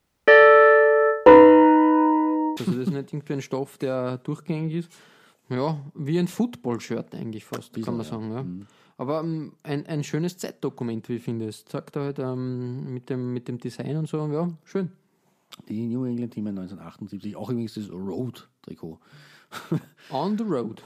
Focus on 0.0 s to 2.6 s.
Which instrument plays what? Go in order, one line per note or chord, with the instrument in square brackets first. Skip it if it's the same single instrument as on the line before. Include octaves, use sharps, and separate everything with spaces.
[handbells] A4 D5
[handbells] D#4 A#5 [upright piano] B4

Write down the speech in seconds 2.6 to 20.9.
Also das ist nicht irgendwie ein Stoff, der durchgängig ist. Ja, wie ein Football-Shirt eigentlich fast, kann man ja. Mhm. sagen. Ja. Aber ähm, ein, ein schönes Zeitdokument, wie ich finde. Es zeigt halt ähm, mit, dem, mit dem Design und so, ja, schön. Die New England Team 1978, auch übrigens das Road-Trikot. On the road.